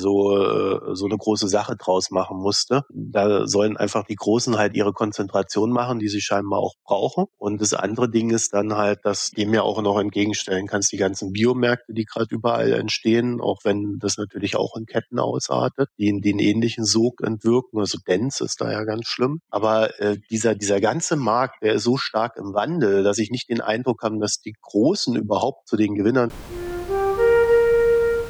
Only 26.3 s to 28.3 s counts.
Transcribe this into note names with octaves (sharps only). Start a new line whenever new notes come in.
F4
G4
A#4
A#4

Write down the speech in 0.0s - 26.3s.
so, äh, so eine große Sache draus machen musste. Da sollen einfach die Großen halt ihre Konzentration machen, die sie scheinbar auch brauchen. Und das andere Ding ist dann halt, dass dem ja auch noch entgegenstellen kannst, die ganzen Biomärkte, die gerade überall entstehen, auch wenn das natürlich auch in Ketten ausartet, die in den ähnlichen Sog entwirken. Also Dance ist da ja ganz schlimm. Aber äh, dieser, dieser ganze Markt, der ist so stark im Wandel, dass ich nicht den Eindruck haben, dass die Großen überhaupt zu den Gewinnern